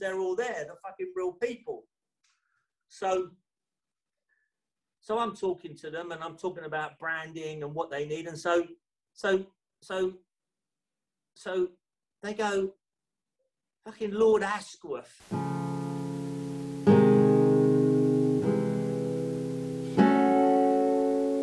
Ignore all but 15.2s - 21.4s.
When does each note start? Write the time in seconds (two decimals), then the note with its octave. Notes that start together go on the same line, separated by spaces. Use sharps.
15.31 C#3 F3 A3
16.87 C3 D#3 G#3
18.42 C3 E3 G#3
19.97 A3 C#4 F#4 A4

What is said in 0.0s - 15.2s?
They're all there. The fucking real people. So, so I'm talking to them and I'm talking about branding and what they need. And so, so, so, so they go, fucking Lord Ashworth.